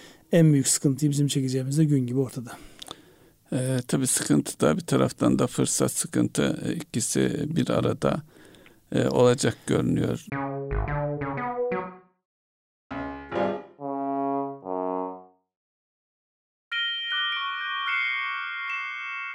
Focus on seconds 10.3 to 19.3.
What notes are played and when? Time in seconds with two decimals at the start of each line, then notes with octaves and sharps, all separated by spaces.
10.32 C#3
10.71 G#1
10.88 D3
11.21 C#3
11.37 B3
11.72 F#3
12.91 C#2
13.32 G#1 G3 C4 F4 G#4
13.81 C#3
14.64 F#2
16.72 F6 A#6 D7 D#7 G7
17.11 D6 F#6 G7
17.32 C#6 D7
17.61 G6
17.86 F6 F#6 C7 C#7 E7 G7
18.68 C7 D7 E7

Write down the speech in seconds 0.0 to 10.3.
en büyük sıkıntıyı bizim çekeceğimiz de gün gibi ortada. Ee, tabii sıkıntı da bir taraftan da fırsat sıkıntı ikisi bir arada e, olacak görünüyor.